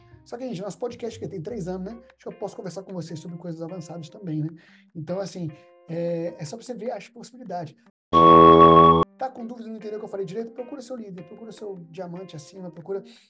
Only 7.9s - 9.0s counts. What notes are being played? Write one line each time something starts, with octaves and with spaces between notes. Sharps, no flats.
E2 C#6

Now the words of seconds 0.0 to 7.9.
Só que, gente, nosso podcast que tem três anos, né? Acho que eu posso conversar com vocês sobre coisas avançadas também, né? Então, assim, é, é só para você ver as possibilidades.